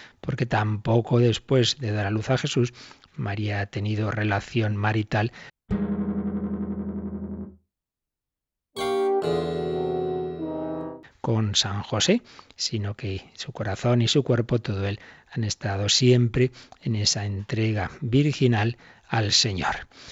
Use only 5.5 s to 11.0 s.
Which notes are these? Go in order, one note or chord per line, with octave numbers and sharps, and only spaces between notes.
E2 G3 G#3
A#3 D4 G4 F5 G5 C#6
E2 D3 F4 G#4
C3 F#4
C3 E3 D#4